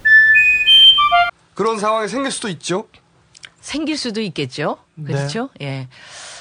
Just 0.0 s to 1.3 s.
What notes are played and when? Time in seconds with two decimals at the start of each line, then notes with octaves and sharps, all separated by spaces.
0.05 A6
0.35 D#7
0.67 G7
0.98 D6
1.12 F5